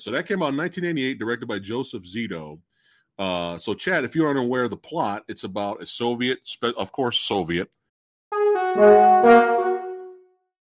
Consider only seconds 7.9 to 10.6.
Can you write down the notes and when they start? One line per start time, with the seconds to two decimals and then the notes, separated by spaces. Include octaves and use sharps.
8.32 G#4
8.55 F#4
8.77 G#3 F#4
9.22 A#3
9.58 F#4